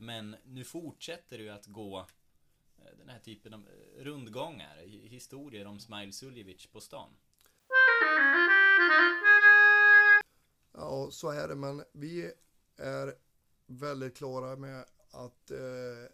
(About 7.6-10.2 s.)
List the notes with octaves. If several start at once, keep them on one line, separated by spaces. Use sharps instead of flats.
C5
A#4
D#4
C#4
F4
G4
F4
D#4
F4
G#4
G#4